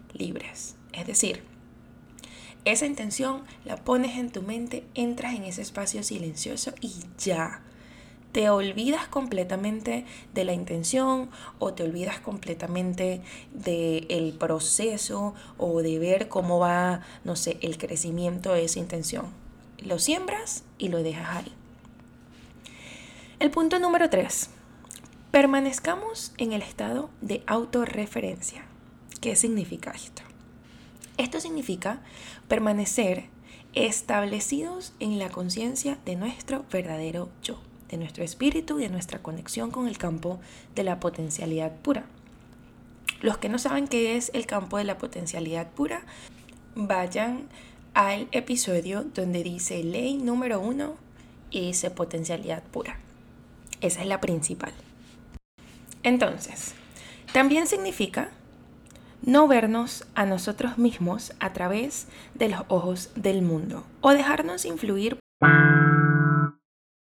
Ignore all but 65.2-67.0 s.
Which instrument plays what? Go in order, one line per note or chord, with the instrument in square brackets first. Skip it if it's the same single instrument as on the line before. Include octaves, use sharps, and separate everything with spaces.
[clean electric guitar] D3 E3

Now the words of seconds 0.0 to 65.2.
libres. Es decir, esa intención la pones en tu mente, entras en ese espacio silencioso y ya te olvidas completamente de la intención o te olvidas completamente del proceso o de ver cómo va, no sé, el crecimiento de esa intención. Lo siembras y lo dejas ahí. El punto número 3. Permanezcamos en el estado de autorreferencia. ¿Qué significa esto? Esto significa permanecer establecidos en la conciencia de nuestro verdadero yo de nuestro espíritu y de nuestra conexión con el campo de la potencialidad pura. Los que no saben qué es el campo de la potencialidad pura, vayan al episodio donde dice ley número uno y dice potencialidad pura. Esa es la principal. Entonces, también significa no vernos a nosotros mismos a través de los ojos del mundo o dejarnos influir